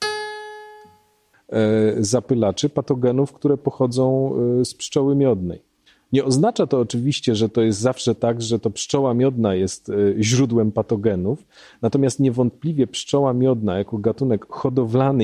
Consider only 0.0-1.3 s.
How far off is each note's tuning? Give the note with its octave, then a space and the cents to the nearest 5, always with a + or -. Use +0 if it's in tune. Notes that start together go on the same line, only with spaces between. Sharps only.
G#4 +35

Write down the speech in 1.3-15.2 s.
E, zapylaczy, patogenów, które pochodzą e, z pszczoły miodnej. Nie oznacza to oczywiście, że to jest zawsze tak, że to pszczoła miodna jest e, źródłem patogenów, natomiast niewątpliwie pszczoła miodna jako gatunek hodowlany